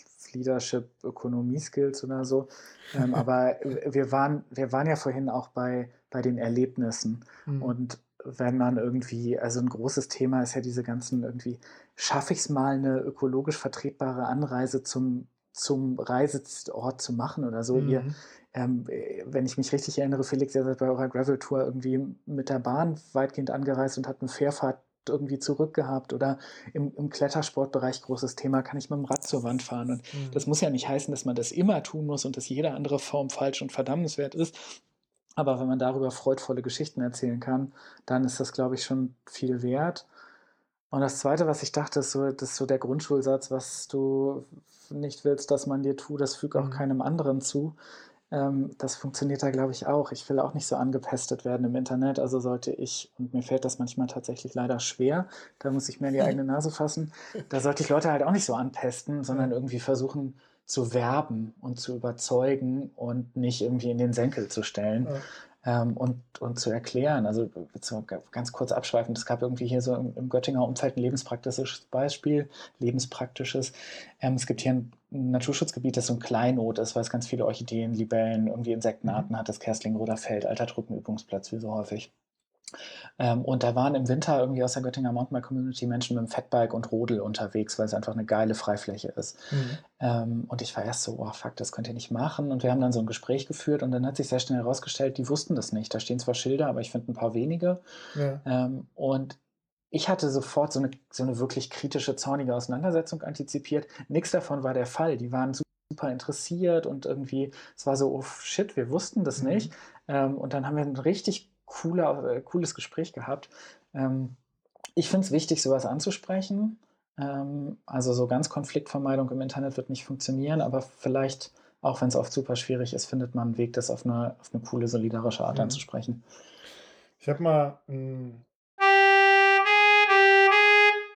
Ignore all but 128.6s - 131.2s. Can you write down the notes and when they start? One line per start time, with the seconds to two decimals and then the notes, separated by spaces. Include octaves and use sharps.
128.80 G4
129.65 G#4
130.08 G4
130.51 G#4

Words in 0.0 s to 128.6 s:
Leadership, Ökonomie Skills oder so. Ähm, aber wir waren, wir waren ja vorhin auch bei, bei den Erlebnissen. Mhm. Und wenn man irgendwie, also ein großes Thema ist ja diese ganzen irgendwie, schaffe ich es mal eine ökologisch vertretbare Anreise zum, zum Reiseort zu machen oder so. Mhm. Ihr, ähm, wenn ich mich richtig erinnere, Felix, ihr seid bei eurer Gravel-Tour irgendwie mit der Bahn weitgehend angereist und hat eine Fährfahrt irgendwie zurückgehabt oder im, im Klettersportbereich großes Thema, kann ich mit dem Rad zur Wand fahren. Und mhm. das muss ja nicht heißen, dass man das immer tun muss und dass jede andere Form falsch und verdammenswert ist. Aber wenn man darüber freudvolle Geschichten erzählen kann, dann ist das, glaube ich, schon viel wert. Und das Zweite, was ich dachte, ist so, das ist so der Grundschulsatz, was du nicht willst, dass man dir tut, das fügt auch mhm. keinem anderen zu. Ähm, das funktioniert da, glaube ich, auch. Ich will auch nicht so angepestet werden im Internet, also sollte ich, und mir fällt das manchmal tatsächlich leider schwer, da muss ich mir in die eigene Nase fassen, da sollte ich Leute halt auch nicht so anpesten, sondern irgendwie versuchen, zu werben und zu überzeugen und nicht irgendwie in den Senkel zu stellen. Ja. Ähm, und, und zu erklären. Also so ganz kurz abschweifend, es gab irgendwie hier so im, im Göttinger Umfeld ein lebenspraktisches Beispiel, lebenspraktisches. Ähm, es gibt hier ein Naturschutzgebiet, das so ein Kleinod ist, weil es ganz viele Orchideen, Libellen, irgendwie Insektenarten mhm. hat, das Kerstlingroder Feld, alter Truppenübungsplatz, wie so häufig. Ähm, und da waren im Winter irgendwie aus der Göttinger Mountainbike Community Menschen mit dem Fatbike und Rodel unterwegs, weil es einfach eine geile Freifläche ist. Mhm. Ähm, und ich war erst so, oh fuck, das könnt ihr nicht machen. Und wir haben dann so ein Gespräch geführt und dann hat sich sehr schnell herausgestellt, die wussten das nicht. Da stehen zwar Schilder, aber ich finde ein paar wenige. Ja. Ähm, und ich hatte sofort so eine, so eine wirklich kritische, zornige Auseinandersetzung antizipiert. Nichts davon war der Fall. Die waren super interessiert und irgendwie, es war so, oh shit, wir wussten das mhm. nicht. Ähm, und dann haben wir ein richtig cooler, äh, cooles Gespräch gehabt. Ähm, ich finde es wichtig, sowas anzusprechen. Ähm, also so ganz Konfliktvermeidung im Internet wird nicht funktionieren, aber vielleicht, auch wenn es oft super schwierig ist, findet man einen Weg, das auf eine, auf eine coole, solidarische Art mhm. anzusprechen. Ich habe mal einen